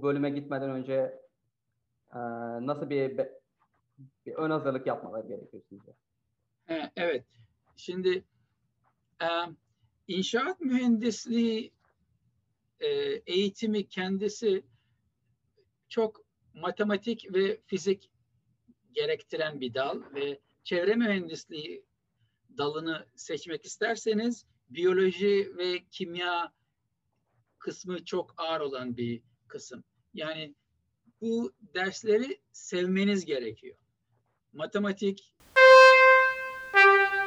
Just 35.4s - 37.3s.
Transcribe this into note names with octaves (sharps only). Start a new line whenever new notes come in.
C5
G4